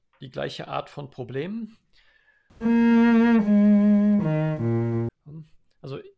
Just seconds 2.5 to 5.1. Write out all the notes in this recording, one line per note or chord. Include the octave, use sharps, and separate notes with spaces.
A#3
G#3
D#3
A#2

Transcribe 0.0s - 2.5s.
die gleiche Art von Problemen.